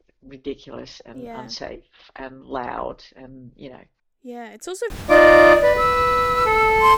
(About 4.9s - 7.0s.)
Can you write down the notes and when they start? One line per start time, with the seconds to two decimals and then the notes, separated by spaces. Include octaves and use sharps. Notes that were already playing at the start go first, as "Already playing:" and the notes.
5.09 D#4 F4 D5 D6
5.63 B4
5.77 E6
6.46 A4
6.82 C6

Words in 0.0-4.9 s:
ridiculous and Yeah. unsafe and loud and you know Yeah, it's also